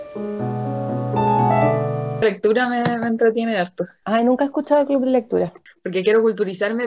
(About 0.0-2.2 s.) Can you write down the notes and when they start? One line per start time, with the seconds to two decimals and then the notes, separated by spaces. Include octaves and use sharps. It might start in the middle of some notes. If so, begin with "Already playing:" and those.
Already playing: D5
0.15 G#3
0.39 B2
0.64 C#4
0.89 B2
1.13 G#3 A5
1.27 G#5
1.37 B2 F#5
1.50 E5
1.61 D3 D5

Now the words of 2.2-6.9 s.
lectura me, me entretiene harto. Ay, nunca he escuchado el club de lectura. Porque quiero culturizarme,